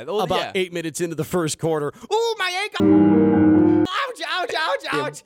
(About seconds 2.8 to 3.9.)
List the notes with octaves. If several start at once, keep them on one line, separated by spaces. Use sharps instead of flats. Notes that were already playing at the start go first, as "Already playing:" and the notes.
Already playing: G#2 E3 G3 A#3
E3
A#3
G#2
F3